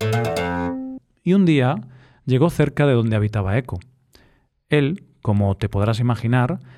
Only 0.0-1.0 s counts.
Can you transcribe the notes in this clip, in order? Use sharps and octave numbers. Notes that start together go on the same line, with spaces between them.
A2
A#2
E2
F2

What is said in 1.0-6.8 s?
y un día llegó cerca de donde habitaba Eco. Él, como te podrás imaginar,